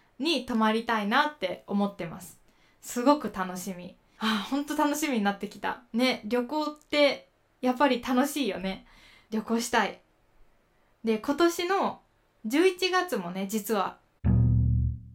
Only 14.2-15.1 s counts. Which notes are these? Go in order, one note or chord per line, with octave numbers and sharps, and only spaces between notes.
D1 A#2 F#3 B3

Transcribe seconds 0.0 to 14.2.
に泊まりたいなって思ってます。すごく楽しみ。あ、ほんと楽しみになってきた。ね、旅行ってやっぱり楽しいよね。旅行したい。で、今年の 11月もね、実は